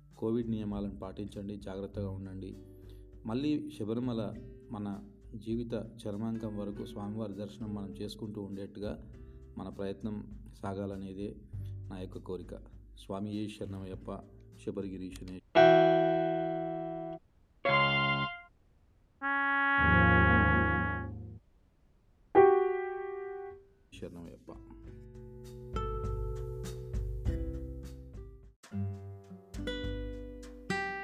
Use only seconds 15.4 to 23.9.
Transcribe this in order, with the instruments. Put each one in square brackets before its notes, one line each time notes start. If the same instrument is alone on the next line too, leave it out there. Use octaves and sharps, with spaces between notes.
[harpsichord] E3 F#4 G5
[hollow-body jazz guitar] C#2 C#5 [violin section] F5 C6
[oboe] C#4
[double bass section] D#2 G#2 F3
[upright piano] F#4 G4 G5